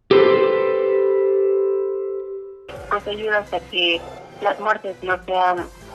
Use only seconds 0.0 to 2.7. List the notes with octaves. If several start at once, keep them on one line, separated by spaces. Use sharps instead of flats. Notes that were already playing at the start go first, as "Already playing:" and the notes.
G4 A4 B4 C5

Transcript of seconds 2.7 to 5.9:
pues ayudas a que las muertes no sean